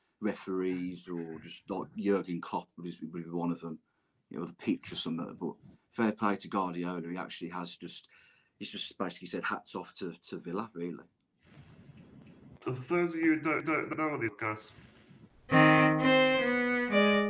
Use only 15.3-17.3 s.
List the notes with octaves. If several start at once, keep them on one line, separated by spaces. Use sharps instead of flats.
D#3 C4
C4 C5
B3
G#3 D5